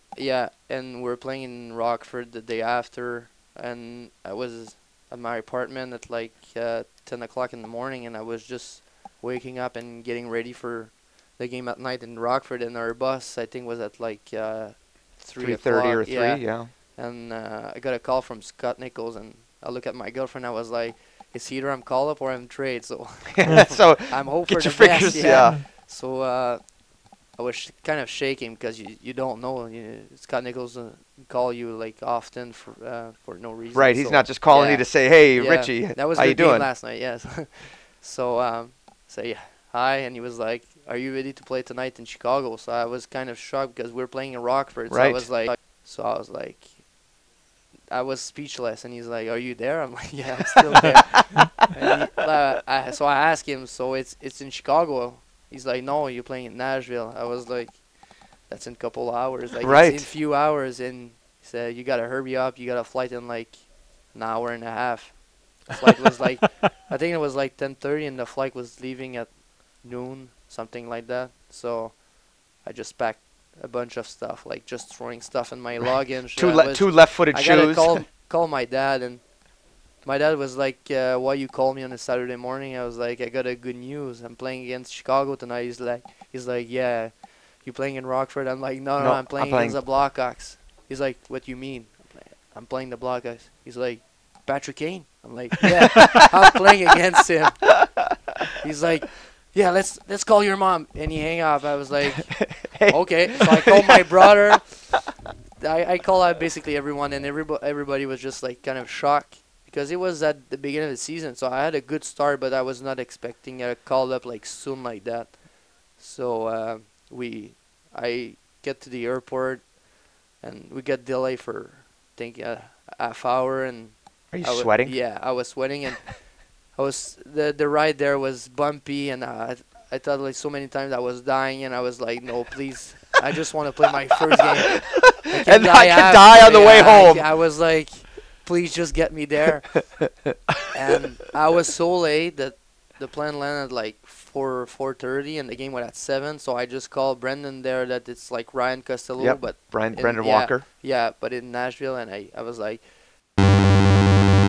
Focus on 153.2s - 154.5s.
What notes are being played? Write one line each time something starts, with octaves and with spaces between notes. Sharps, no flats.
G2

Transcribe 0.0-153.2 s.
yeah, and we are playing in Rockford the day after, and I was at my apartment at like uh, ten o'clock in the morning, and I was just waking up and getting ready for the game at night in Rockford, and our bus I think was at like uh, three Three thirty or three. yeah Yeah. and uh, I got a call from Scott Nichols, and I look at my girlfriend. I was like, "It's either I'm called up or I'm trade." So so I'm hoping get for your the best. yeah. Yeah. So uh, I was sh- kind of shaking because you you don't know. You, Scott Nichols uh, call you like often for uh, for no reason. Right. He's so- not just calling yeah. you to say, "Hey, Yeah, Richie, That was how you doing?" last night. Yes. so um, say hi, and he was like, "Are you ready to play tonight in Chicago?" So I was kind of shocked because we are playing in Rockford. So I was like, so I was like, I was speechless, and he's like, "Are you there?" I'm like, "Yeah, I'm still there." and he, uh, I, so I asked him, "So it's it's in Chicago?" He's like, "No, you're playing in Nashville." I was like, "That's in a couple hours, like Right. it's in a few hours." And he said, "You gotta hurry up. You got a flight in like an hour and a half." flight was like I think it was like 10:30 and the flight was leaving at noon, something like that. So I just packed a bunch of stuff, like just throwing stuff in my luggage. Two le- was- two left-footed I gotta shoes. call call my dad and my dad was like, uh, "Why you call me on a Saturday morning?" I was like, "I got a good news. I'm playing against Chicago tonight." He's like, "He's like, yeah, you playing in Rockford?" I'm like, "No, no, No, I'm playing I'm playing- against the Blackhawks." He's like, "What you mean?" I'm playing the Blackhawks. He's like, "Patrick Kane." I'm like, "Yeah, I'm playing against him." He's like, "Yeah, let's let's call your mom." And he hang up. I was like, Hey. "Okay." So I called my brother. I, I call out basically everyone, and everybody everybody was just like kind of shocked because it was at the beginning of the season. So I had a good start, but I was not expecting a call up like soon like that. So uh, we, I get to the airport, and we get delay for I think a half hour, and Are you I sweating? yeah, I was sweating, and I was the the ride there was bumpy, and I I thought like so many times I was dying, and I was like, no, please, I just want to play my first game. I And I can die on the way Yeah, I- home. I, was like, please just get me there, and I was so late that the plane landed like four four thirty, and the game was at seven. So I just called Brendan there that it's like Ryan Costello, Yep. but Brian, and Brendan yeah, Walker yeah, but in Nashville, and I, I was like,